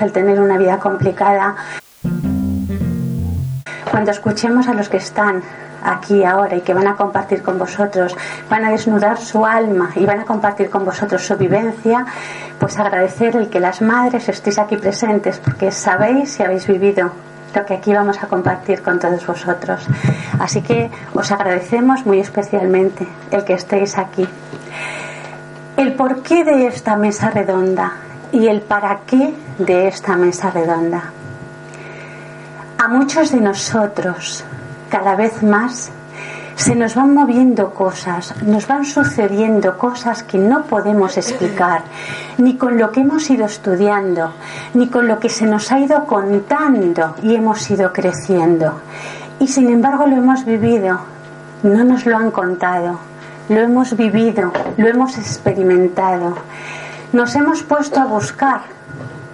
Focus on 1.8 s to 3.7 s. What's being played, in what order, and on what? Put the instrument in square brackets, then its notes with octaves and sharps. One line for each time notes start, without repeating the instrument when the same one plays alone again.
[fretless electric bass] D3 F3 A#3
F2 G3 C4
F2
F2
G3
C3 F3 A#3
C3
F2
C3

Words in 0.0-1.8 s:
el tener una vida complicada,